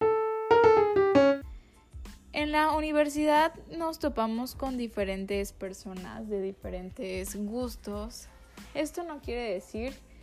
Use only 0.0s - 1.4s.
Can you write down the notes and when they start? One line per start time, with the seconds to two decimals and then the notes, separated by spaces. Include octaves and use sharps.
0.01 A4
0.51 A#4
0.64 A4
0.77 G#4
0.96 G4
1.15 C#4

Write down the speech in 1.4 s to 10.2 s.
En la universidad nos topamos con diferentes personas de diferentes gustos. Esto no quiere decir